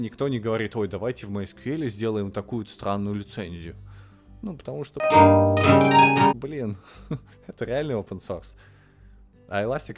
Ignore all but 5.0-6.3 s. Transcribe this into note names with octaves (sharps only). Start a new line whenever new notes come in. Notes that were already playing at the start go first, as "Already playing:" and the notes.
Already playing: D#5 G5
G2 G3 A#3 D#4
D#5
C#3 G3 C#4 E5
G5
A#5
G#5
C#3 G3 C#4 A#5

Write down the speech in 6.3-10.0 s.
блин, это реальный open source. А Elastic